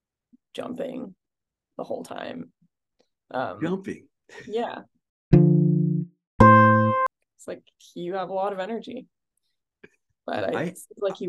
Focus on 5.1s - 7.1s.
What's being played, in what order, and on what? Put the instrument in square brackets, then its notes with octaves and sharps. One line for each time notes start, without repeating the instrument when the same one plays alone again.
[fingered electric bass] D3 F3
[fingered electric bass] A2 [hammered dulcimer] C5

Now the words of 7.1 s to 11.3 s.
it's like you have a lot of energy. But I, I like he